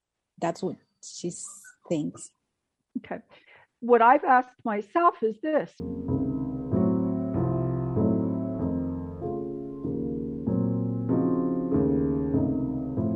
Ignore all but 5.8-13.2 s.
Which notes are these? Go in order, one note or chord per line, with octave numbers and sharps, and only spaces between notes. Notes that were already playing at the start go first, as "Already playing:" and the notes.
Already playing: F2 C#3 F#3 A#3
C#2 C3 D#3
A2 F#3 C4 F#4
C2 C3 F3
A2 F#3 A3 C4 D#4
F2 D#3 A3 C4 D#4
C#3 A3 C#4 F4
D#2 C#3 F3 A#3 F4
A#2 F#3 C4
C#3 F3 C4 D#4 F#4
D#2 C#3 A3
C#2 C3 D#3 A3 D#4
A2 F3 C4